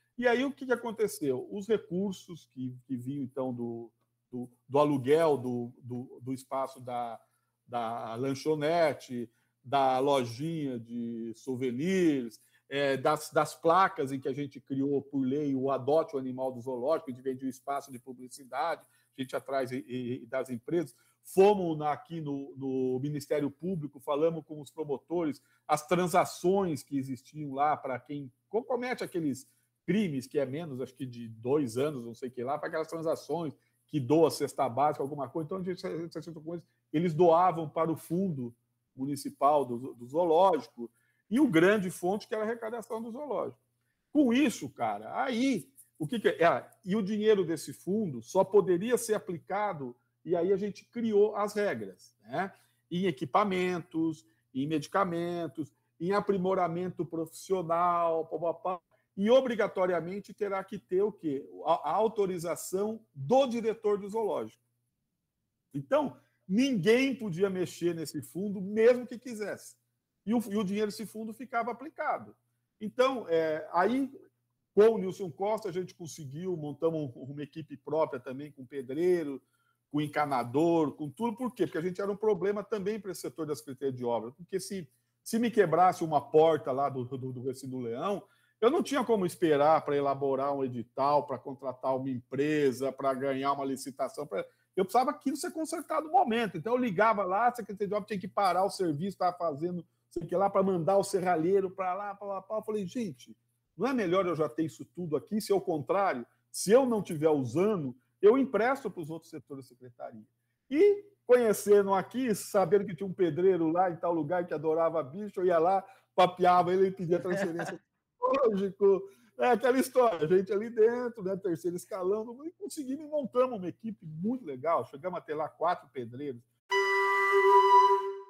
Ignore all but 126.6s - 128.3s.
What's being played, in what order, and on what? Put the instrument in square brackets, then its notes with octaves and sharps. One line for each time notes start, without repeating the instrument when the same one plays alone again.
[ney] G4 [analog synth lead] B5